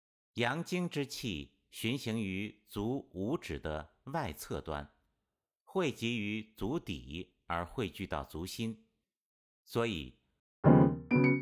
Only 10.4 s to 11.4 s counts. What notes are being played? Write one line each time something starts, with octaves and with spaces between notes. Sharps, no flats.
D#2 C#3 F3 G#3 B3
C#3 F#3 B3 D7
C#7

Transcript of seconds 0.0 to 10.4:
：“阳经之气循行于足五指的外侧端，汇集于足底而汇聚到足心，所以